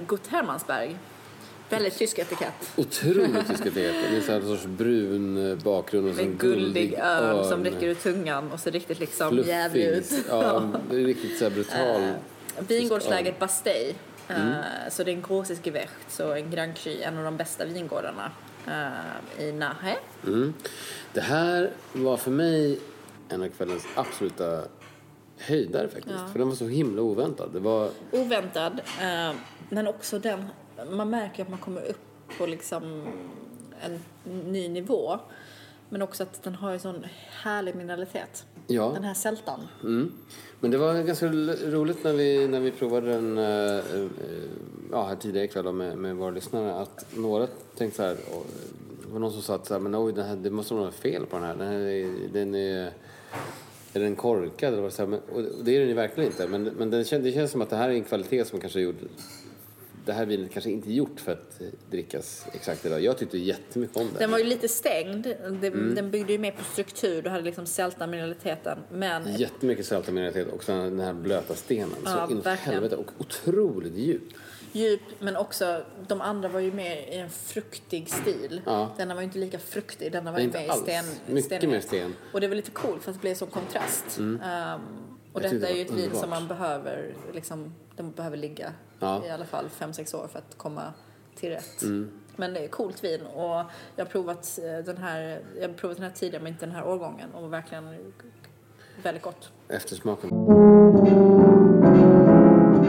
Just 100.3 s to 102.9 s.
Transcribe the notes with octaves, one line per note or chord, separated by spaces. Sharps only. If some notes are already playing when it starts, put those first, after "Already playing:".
Already playing: A2 F3 A3
A2 F3 G#3 A3
A#2 F3 G3 A3 D4 F#4
A#2 F3 A3 D4 F#4
C#3 E3 F#3 G#3 C4 E4
C#3 E3 F3 G#3 C4 E4
D4 G4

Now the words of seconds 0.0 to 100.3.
Gut Hermansberg. Väldigt tysk etikett. Otroligt tysk etikett. Det är så här en sorts brun eh, bakgrund och en guldig örn som räcker ur tungan och ser riktigt liksom jävlig ut. Ja, det är riktigt så här brutal. Eh, Vingårdsläget Bastei. Eh, Så det är en großes Gewicht, så en Grand Cru, en av de bästa vingårdarna eh, i Nahe. Mm. Det här var för mig en av kvällens absoluta höjdare faktiskt. Ja. För den var så himla oväntad. Det var Oväntad, men också den, man märker att man kommer upp på liksom en ny nivå. Men också att den har en sån härlig mineralitet. Ja. Den här sältan. Mm. Men det var ganska roligt när vi, när vi provade den eh, ja, här tidigare ikväll med, med våra lyssnare att några tänkte så här, det var någon som sa att så här, men oj, det, här, det måste vara något fel på den här. Den, här är, den är, är den korkad? Eller vad så här, men, och det är den ju verkligen inte. Men, men det, känns, det känns som att det här är en kvalitet som kanske är gjord det här vinet kanske inte är gjort för att eh, drickas exakt idag. Jag tyckte jättemycket om det. Den var ju lite stängd. Det, Mm. Den byggde ju mer på struktur. Du hade liksom sälta mineraliteten. Men Jättemycket sältamineritet och sen den här blöta stenen. Ja, så inåt helvete och otroligt djup. djup. Men också, de andra var ju mer i en fruktig stil. Ja. Denna var ju inte lika fruktig. Denna var ju mer i sten. Mycket stenighet. mer sten. Mm. Och det var lite coolt för att det blev sån kontrast. Ehm, och Jag detta är ju ett vin som man behöver, liksom, den behöver ligga Ja. i alla fall 5-6 år för att komma till rätt. Mm. Men det är coolt vin och jag har provat eh, den här, jag har provat den här tidigare men inte den här årgången och verkligen väldigt gott. Eftersmaken